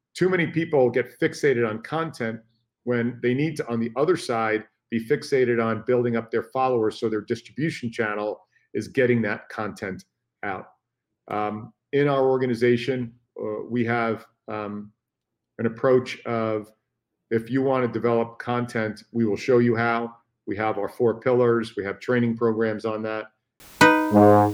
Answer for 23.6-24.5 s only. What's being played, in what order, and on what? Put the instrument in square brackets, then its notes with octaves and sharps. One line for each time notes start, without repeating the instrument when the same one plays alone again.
[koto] D#4 B4
[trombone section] G#2